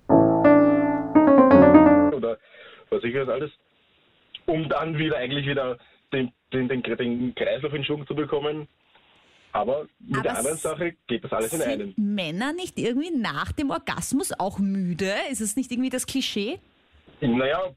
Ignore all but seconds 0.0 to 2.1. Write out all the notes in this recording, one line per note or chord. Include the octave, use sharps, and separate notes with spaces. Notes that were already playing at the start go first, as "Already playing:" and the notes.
A1 A2 E3
D4
D#4
C#4
C4
F2 D3 F#3 C#4
D4
D#4
D4